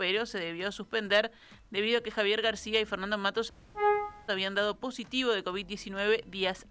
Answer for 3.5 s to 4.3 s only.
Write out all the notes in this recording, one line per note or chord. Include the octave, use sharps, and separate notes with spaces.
G#4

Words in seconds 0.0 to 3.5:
pero se debió suspender debido a que Javier García y Fernando Matos